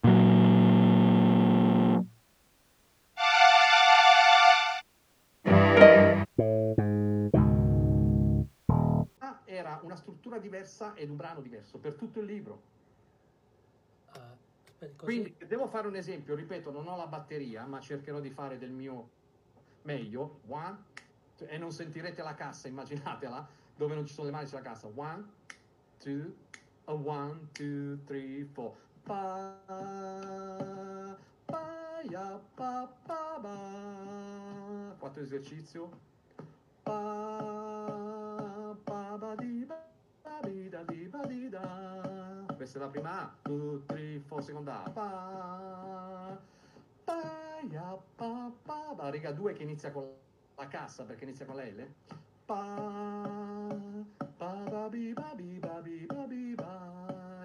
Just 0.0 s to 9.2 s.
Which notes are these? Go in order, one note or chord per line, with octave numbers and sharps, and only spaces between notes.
A#2 F#3
F5 F#5 A5 D6
G2 E3
A#4 D#5
A2
G#2
C#2 G#2 B2 D#3
D#1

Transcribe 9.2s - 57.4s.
era una struttura diversa ed un brano diverso per tutto il libro. Uh, così- Quindi devo fare un esempio, ripeto, non ho la batteria, ma cercherò di fare del mio meglio. One, e non sentirete la cassa, immaginatela, dove non ci sono le mani c'è la cassa. One, two, one, two, three, four. Pa, ya, pa, pa, ba. Quattro esercizio. Pa, pa, ba, di, ba, di, da, di, ba, di, da. Questa è la prima A. Two, three, four, seconda A. Pa, pa, ya, pa, pa, ba. Riga 2 che inizia con la cassa perché inizia con la L. Pa, pa, ba, bi, ba, bi, ba, bi, ba, bi, ba.